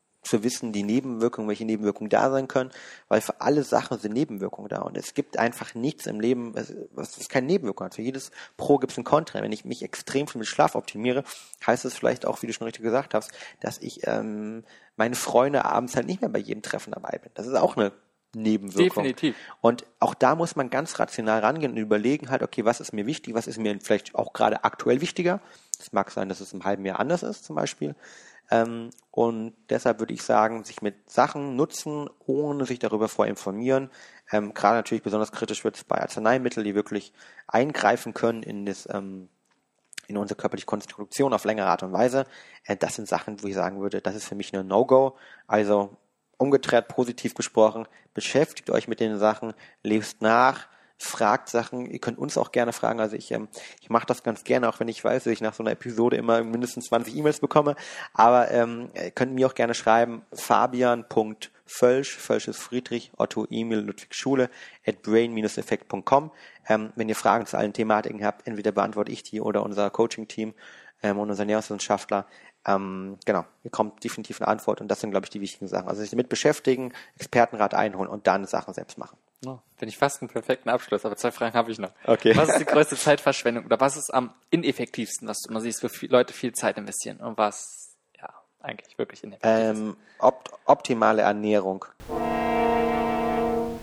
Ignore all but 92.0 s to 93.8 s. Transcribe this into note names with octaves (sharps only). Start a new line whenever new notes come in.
D3 E3 A#3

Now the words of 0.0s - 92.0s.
zu wissen, die Nebenwirkungen, welche Nebenwirkungen da sein können, weil für alle Sachen sind Nebenwirkungen da und es gibt einfach nichts im Leben, was keine Nebenwirkungen hat. Für jedes Pro gibt es ein Contra. Wenn ich mich extrem viel mit Schlaf optimiere, heißt es vielleicht auch, wie du schon richtig gesagt hast, dass ich ähm, meine Freunde abends halt nicht mehr bei jedem Treffen dabei bin. Das ist auch eine Nebenwirkung. Definitiv. Und auch da muss man ganz rational rangehen und überlegen halt, okay, was ist mir wichtig, was ist mir vielleicht auch gerade aktuell wichtiger. Es mag sein, dass es im halben Jahr anders ist, zum Beispiel. Ähm, und deshalb würde ich sagen, sich mit Sachen nutzen, ohne sich darüber vorinformieren. Ähm, gerade natürlich besonders kritisch wird es bei Arzneimitteln, die wirklich eingreifen können in das ähm, in unsere körperliche Konstruktion auf längere Art und Weise. Äh, das sind Sachen, wo ich sagen würde, das ist für mich eine No-Go. Also umgedreht positiv gesprochen, beschäftigt euch mit den Sachen, lest nach, fragt Sachen, ihr könnt uns auch gerne fragen. Also ich, ähm, ich mache das ganz gerne, auch wenn ich weiß, dass ich nach so einer Episode immer mindestens 20 E-Mails bekomme. Aber ähm, ihr könnt mir auch gerne schreiben, fabian.völsch, Völsch ist Friedrich, Otto, Emil, Ludwig Schule, at brain-effekt.com. Ähm, wenn ihr Fragen zu allen Thematiken habt, entweder beantworte ich die oder unser Coaching-Team ähm, und unser Ernährungswissenschaftler. Ähm, genau, hier kommt definitiv eine Antwort und das sind, glaube ich, die wichtigen Sachen. Also sich damit beschäftigen, Expertenrat einholen und dann Sachen selbst machen. Oh, Finde ich fast einen perfekten Abschluss, aber zwei Fragen habe ich noch. Okay. Was ist die größte Zeitverschwendung oder was ist am ineffektivsten, was du immer siehst, wo viel, Leute viel Zeit investieren und was ja eigentlich wirklich ineffektiv ist? Ähm, opt optimale Ernährung.